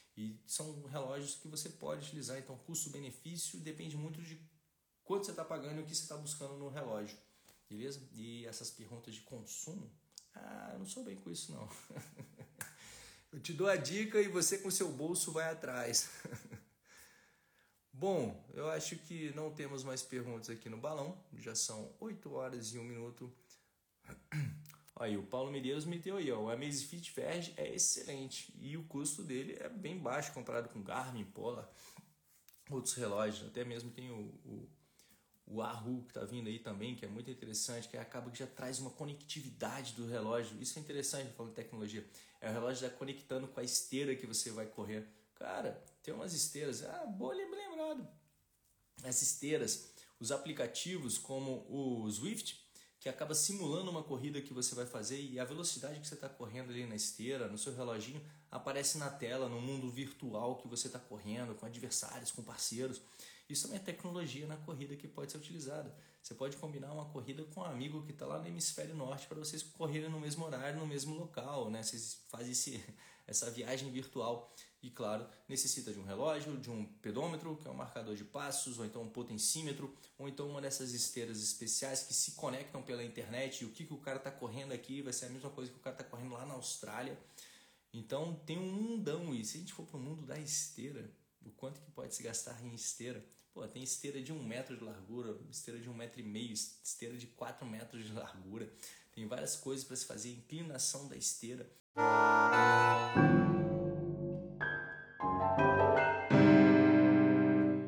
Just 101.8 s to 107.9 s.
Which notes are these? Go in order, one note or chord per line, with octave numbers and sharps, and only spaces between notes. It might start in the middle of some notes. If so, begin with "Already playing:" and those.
A2 D4 A#4
A#2 B4 F#5 A5 E6
G1 D3 D#3 F3 B3 E4
G6 G#6
C#2 F#2 G#5 C6
E5 G5 A5
G1 C4 G4 B5 G6 D#7
G#4 A4 B4 D5 E5 A5
G5 A#5 F#6 C7 E7
G#2 C3 G3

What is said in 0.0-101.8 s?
E são relógios que você pode utilizar, então custo-benefício depende muito de quanto você está pagando e o que você está buscando no relógio. Beleza? E essas perguntas de consumo ah, eu não sou bem com isso não. eu te dou a dica e você com seu bolso vai atrás. Bom, eu acho que não temos mais perguntas aqui no balão. Já são 8 horas e 1 minuto. Aí, o Paulo Medeiros meteu aí, ó, o Amazfit Verge é excelente e o custo dele é bem baixo comparado com Garmin, Polar, outros relógios. Até mesmo tem o, o o Wahoo que está vindo aí também, que é muito interessante, que acaba que já traz uma conectividade do relógio. Isso é interessante falando de tecnologia. É o relógio já conectando com a esteira que você vai correr. Cara, tem umas esteiras, ah, boa lembrado. As esteiras, os aplicativos como o Swift, que acaba simulando uma corrida que você vai fazer e a velocidade que você está correndo ali na esteira, no seu reloginho, aparece na tela, no mundo virtual que você está correndo, com adversários, com parceiros. Isso também é tecnologia na corrida que pode ser utilizada. Você pode combinar uma corrida com um amigo que está lá no hemisfério norte para vocês correrem no mesmo horário, no mesmo local, né? Vocês fazem esse, essa viagem virtual. E claro, necessita de um relógio, de um pedômetro, que é um marcador de passos, ou então um potencímetro, ou então uma dessas esteiras especiais que se conectam pela internet. E o que, que o cara está correndo aqui vai ser a mesma coisa que o cara está correndo lá na Austrália. Então tem um mundão. E se a gente for para o mundo da esteira, o quanto que pode se gastar em esteira. Pô, tem esteira de um metro de largura, esteira de um metro e meio, esteira de quatro metros de largura. Tem várias coisas para se fazer, inclinação da esteira.